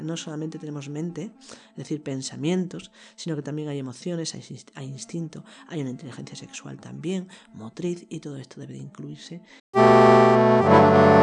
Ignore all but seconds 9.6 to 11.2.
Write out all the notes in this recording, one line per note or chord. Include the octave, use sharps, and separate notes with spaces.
B2 A3 G4
G2 D3 F#3 A3 G4
E4
D4
D4